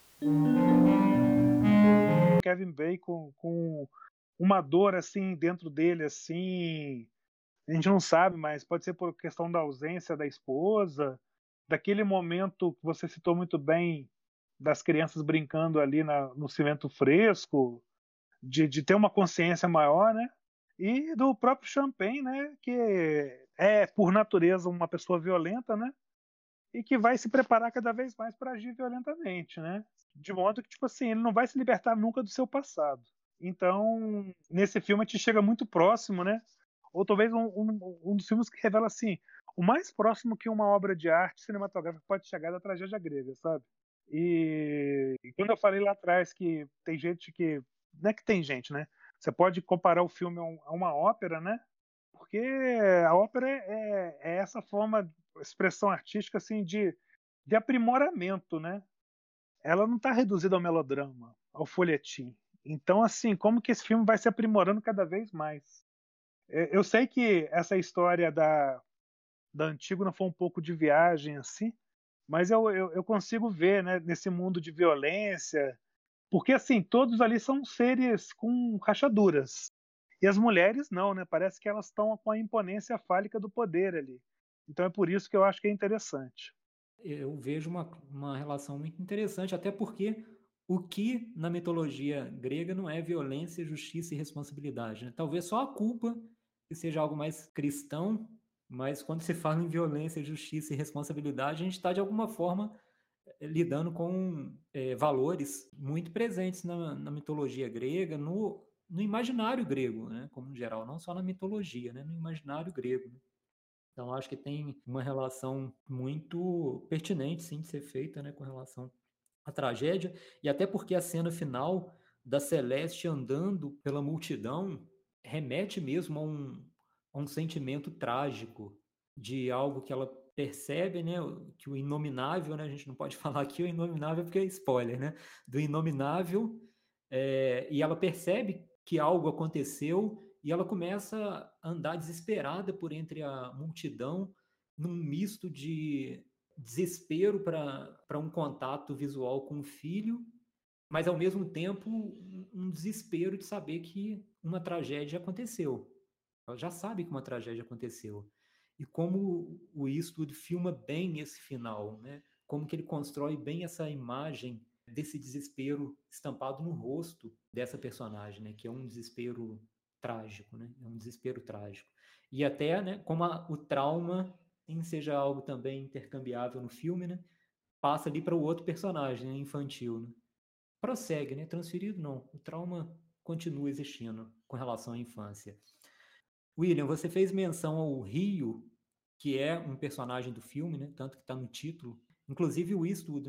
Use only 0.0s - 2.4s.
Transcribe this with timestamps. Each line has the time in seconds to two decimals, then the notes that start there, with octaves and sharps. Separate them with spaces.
0.22 D#3 D4
0.45 B3
0.53 F3
0.68 D4
0.83 G3
0.91 D4
1.15 B2
1.37 B2
1.60 B2 G#3
1.84 G#4
2.07 D#3 F3